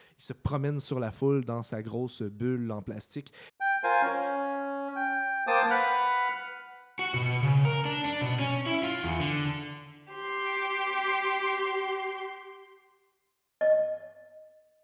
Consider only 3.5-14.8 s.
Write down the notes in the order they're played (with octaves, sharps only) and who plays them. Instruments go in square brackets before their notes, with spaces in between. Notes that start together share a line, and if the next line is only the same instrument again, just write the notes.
[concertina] G5
F4 A#4 C5 F5 G#5
C#4
G5
A#3 C5 G5 A5 D6 D#6
B4 F#5 B5 F6
[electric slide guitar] F#4
B2
C#3
A#4
D4
D4
B2
C#4
E4
F4
E2
D3
[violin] G4 C6
[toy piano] D#5